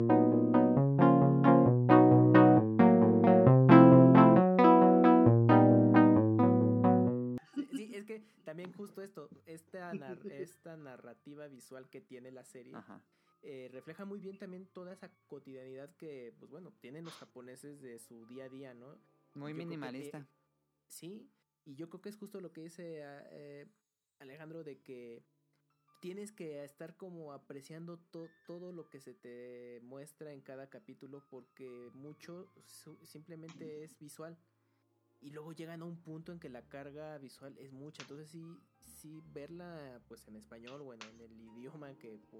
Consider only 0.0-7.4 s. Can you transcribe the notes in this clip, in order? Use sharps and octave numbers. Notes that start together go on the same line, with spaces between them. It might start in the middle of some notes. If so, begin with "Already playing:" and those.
Already playing: A#2
F#3 B3 D#4
A#2
F#3 B3 D#4
C#3
F3 A#3 C#4 F4
C#3
F3 A#3 C#4 F4
B2
F#3 B3 D#4 F#4
B2
F#3 B3 D#4 F#4
A2
F#3 A#3
A2
F#3 A#3
C3
F3 A3 C4 E4
C3
F3 A3 C4 E4
F#3
B3
E4
F#3
B3 E4
A#2
G3 B3 D#4
A#2
G3 B3 D#4
A2
F#3 B3
A2
F#3 B3
B2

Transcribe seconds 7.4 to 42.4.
Sí, sí, es que también justo esto, esta, nar- esta narrativa visual que tiene la serie eh, refleja muy bien también toda esa cotidianidad que, pues bueno, tienen los japoneses de su día a día, ¿no? Muy Yo creo que, minimalista. eh, sí, y yo creo que es justo lo que dice eh, Alejandro de que tienes que estar como apreciando to- todo lo que se te muestra en cada capítulo porque mucho simplemente es visual. Y luego llegan a un punto en que la carga visual es mucha. Entonces sí, sí verla pues en español o en, el idioma que,